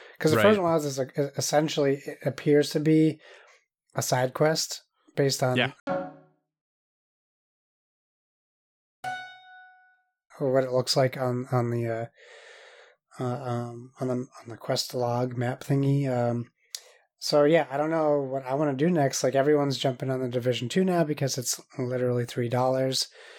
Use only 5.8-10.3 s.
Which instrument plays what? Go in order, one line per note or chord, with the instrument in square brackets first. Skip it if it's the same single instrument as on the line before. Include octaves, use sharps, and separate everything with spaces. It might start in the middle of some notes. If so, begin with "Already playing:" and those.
[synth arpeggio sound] D#3 F#3 C#4
[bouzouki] F#5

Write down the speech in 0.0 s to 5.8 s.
Because Right. Frozen Wilds is like, essentially it appears to be a side quest based on Yeah.